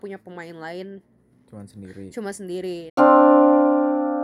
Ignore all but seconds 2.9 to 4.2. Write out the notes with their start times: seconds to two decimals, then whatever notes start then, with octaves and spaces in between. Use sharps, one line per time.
2.97 C4 D4 F5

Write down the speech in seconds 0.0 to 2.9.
punya pemain lain. Cuman sendiri. Cuma sendiri.